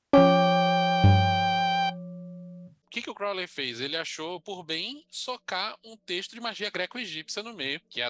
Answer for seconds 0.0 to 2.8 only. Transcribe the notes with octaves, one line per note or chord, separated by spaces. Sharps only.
F3 C#4 C#5 G5 D6
G2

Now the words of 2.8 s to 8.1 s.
O que, que o Crowley fez? Ele achou por bem socar um texto de magia greco-egípcia no meio, que é a